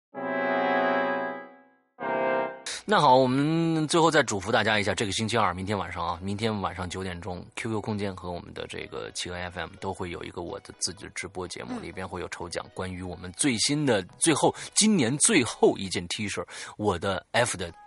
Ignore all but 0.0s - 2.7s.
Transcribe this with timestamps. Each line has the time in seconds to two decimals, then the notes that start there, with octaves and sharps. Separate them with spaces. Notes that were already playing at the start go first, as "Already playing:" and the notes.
0.16 C3 F#3 B3 C4 E4 G#4
2.00 G1 C3 E3 A#3 C5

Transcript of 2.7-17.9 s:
那好，我们最后再嘱咐大家一下，这个星期二，明天晚上啊，明天晚上九点钟，QQ 空间和我们的这个企鹅 FM 都会有一个我的自己的直播节目，里边会有抽奖，关于我们最新的最后今年最后一件 T 恤，我的 F 的